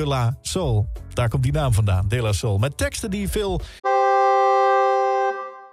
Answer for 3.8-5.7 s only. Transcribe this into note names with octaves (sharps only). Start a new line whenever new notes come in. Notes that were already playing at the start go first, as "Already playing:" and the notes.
G4 C5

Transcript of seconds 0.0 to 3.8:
La Soul. Daar komt die naam vandaan, De La Soul. Met teksten die veel